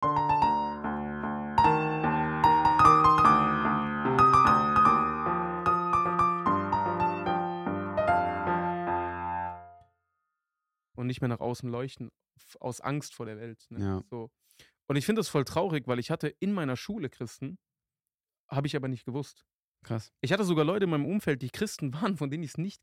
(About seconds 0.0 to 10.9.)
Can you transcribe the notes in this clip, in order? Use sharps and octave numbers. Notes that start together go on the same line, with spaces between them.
D3 C6
A#5
A5
D2 A#5
D2
D2
A#5
D#3 A5
D#2
D#3 A#5
A#5
D#6
D#3 D6
C6
D#6
D2 D6
D2
C3
D#6
D6
D2 D#6
D#6
D#2 D6
F3
F3 D#6
D6
F3
D6
G2 C6
A#5
F3
A5
F3 G5
G2
D#5
F2 F5
F3
F2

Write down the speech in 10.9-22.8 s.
und nicht mehr nach außen leuchten, aus Angst vor der Welt. Ne? Ja. So. Und ich finde das voll traurig, weil ich hatte in meiner Schule Christen, habe ich aber nicht gewusst. Krass. Ich hatte sogar Leute in meinem Umfeld, die Christen waren, von denen ich es nicht